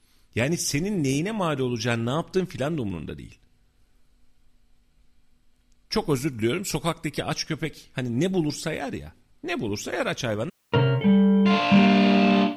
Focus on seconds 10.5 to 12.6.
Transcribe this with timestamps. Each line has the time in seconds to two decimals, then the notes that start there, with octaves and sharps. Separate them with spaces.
10.74 C3 C#4 A#4
11.01 G3 A4
11.46 D4 F4
11.72 G3 A#3 G4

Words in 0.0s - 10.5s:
Yani senin neyine mal olacağın, ne yaptığın filan da umurunda değil. Çok özür diliyorum. Sokaktaki aç köpek hani ne bulursa yer ya. Ne bulursa yer aç hayvan.